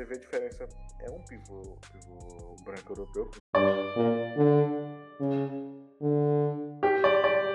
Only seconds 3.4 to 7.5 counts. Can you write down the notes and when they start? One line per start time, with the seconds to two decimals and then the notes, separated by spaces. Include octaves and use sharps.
3.55 G2 D5
3.96 A#2
4.36 D3
5.20 C#3
6.02 D3
6.83 G4
7.04 D5
7.24 D5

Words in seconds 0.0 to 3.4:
vê a diferença. É um pivô, pivô branco europeu, que